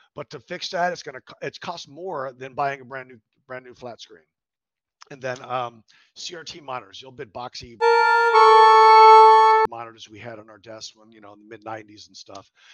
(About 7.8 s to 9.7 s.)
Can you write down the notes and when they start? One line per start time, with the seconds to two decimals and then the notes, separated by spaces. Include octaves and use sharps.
7.81 A#4 A5
8.34 A4 C#6